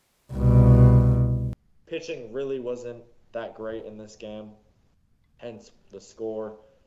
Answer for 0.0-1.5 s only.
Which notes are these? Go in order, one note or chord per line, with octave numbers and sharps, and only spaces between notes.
C2 B2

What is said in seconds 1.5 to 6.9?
pitching really wasn't that great in this game, hence the score.